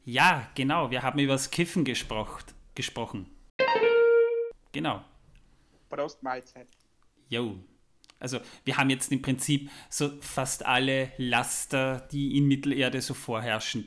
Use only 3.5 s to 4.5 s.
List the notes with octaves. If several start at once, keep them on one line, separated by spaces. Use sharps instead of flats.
C5
A#5
A4
A#4